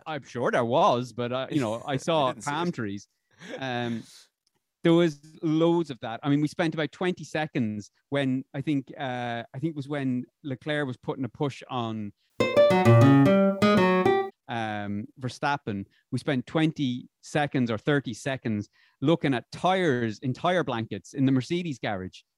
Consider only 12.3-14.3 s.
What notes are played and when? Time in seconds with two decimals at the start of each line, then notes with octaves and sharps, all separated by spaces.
12.40 C5
12.57 D5
12.70 F#3
12.85 A#2
13.01 C#3
13.25 G3
13.62 G#3
13.77 F#3
14.05 G4